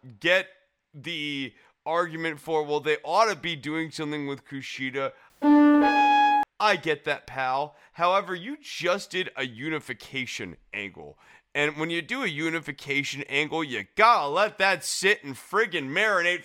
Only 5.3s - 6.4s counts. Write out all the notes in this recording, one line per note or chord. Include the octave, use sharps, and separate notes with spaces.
D4
G#5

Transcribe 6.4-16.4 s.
I get that, pal. However, you just did a unification angle. And when you do a unification angle, you gotta let that sit and friggin' marinate